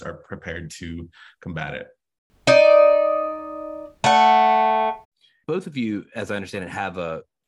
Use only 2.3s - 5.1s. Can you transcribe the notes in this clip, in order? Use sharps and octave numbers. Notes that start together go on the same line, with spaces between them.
D#4 D5
A3 F#5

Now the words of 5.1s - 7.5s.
both of you, as I understand it, have a